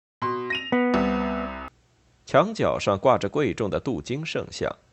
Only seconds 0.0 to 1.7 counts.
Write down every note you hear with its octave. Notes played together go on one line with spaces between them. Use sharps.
B2 C6
A#6 D#7 F7
B3
C2 C3